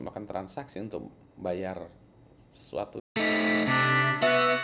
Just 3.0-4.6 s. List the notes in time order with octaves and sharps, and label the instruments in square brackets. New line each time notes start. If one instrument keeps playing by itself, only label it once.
[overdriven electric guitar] A3 D#4 [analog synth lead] B6
[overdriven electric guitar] C3 [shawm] D4
[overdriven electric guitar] B3 [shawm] F#4 [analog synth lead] E5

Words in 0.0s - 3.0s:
melakukan transaksi untuk bayar sesuatu